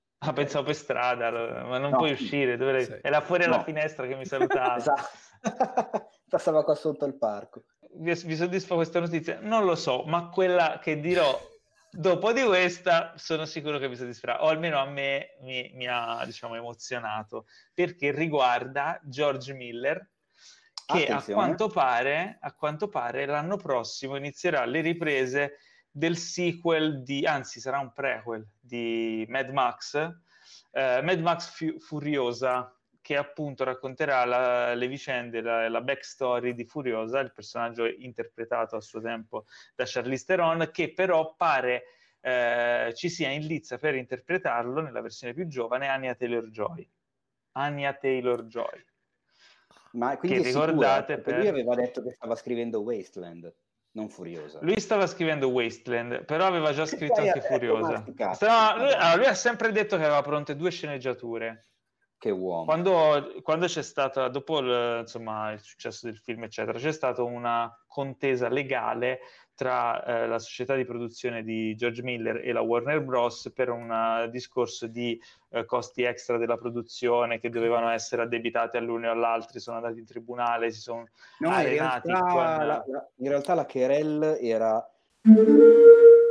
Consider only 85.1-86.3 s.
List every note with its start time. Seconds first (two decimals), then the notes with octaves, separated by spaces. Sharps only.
85.25 A3
85.36 A4
85.47 D4
85.57 A#4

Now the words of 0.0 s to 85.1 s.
Ah, pensavo per strada, ma non no, puoi uscire, dovrei... sì. era fuori no. alla finestra che mi salutava. esatto. Passava qua sotto il parco. Vi, vi soddisfa questa notizia? Non lo so, ma quella che dirò dopo di questa sono sicuro che vi soddisferà, o almeno a me mi, mi ha diciamo, emozionato, perché riguarda George Miller, che a quanto, pare, a quanto pare l'anno prossimo inizierà le riprese del sequel di, anzi sarà un prequel di Mad Max, eh, Mad Max Fu- Furiosa, che appunto racconterà la, le vicende, la, la backstory di Furiosa, il personaggio interpretato a suo tempo da Charlize Theron, che però pare eh, ci sia in lizza per interpretarlo nella versione più giovane Anya Taylor-Joy. Anya Taylor-Joy. Ma quindi che ricordate per... lui aveva detto che stava scrivendo Wasteland non Furiosa. Lui stava scrivendo Wasteland, però aveva già scritto anche Furiosa. Stava, lui, allora, lui, ha sempre detto che aveva pronte due sceneggiature. Che uomo. Quando, quando c'è stata, dopo il, insomma, il successo del film, eccetera, c'è stata una contesa legale tra eh, la società di produzione di George Miller e la Warner Bros. per un uh, discorso di uh, costi extra della produzione che dovevano essere addebitati all'uno e all'altro, sono andati in tribunale, si sono no, arenati. In realtà, con... la, la, in realtà la querel era